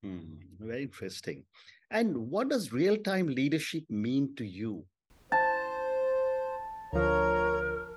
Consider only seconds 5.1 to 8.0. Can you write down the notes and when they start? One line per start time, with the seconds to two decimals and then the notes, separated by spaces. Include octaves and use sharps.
5.32 C5 A5
6.93 D2 F3 A#4 C#5 A#5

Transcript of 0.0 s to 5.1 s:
Mm, very interesting. And what does real time leadership mean to you?